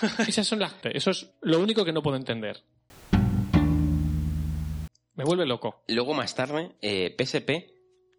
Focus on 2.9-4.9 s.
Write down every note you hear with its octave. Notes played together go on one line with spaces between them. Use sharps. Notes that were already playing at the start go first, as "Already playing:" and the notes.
A#1 G2 B2
A1 D#2 A3 D4